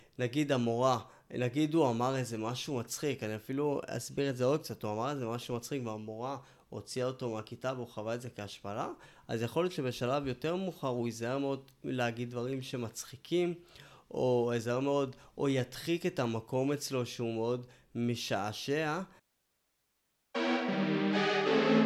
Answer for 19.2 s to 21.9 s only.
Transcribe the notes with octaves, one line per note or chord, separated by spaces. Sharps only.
B3 E4 A#4 C#5 G5
D#3 G3
G4 G#4 D5 D#5 F#5 G#5
E3 A3 C4 C#4 G#4 A4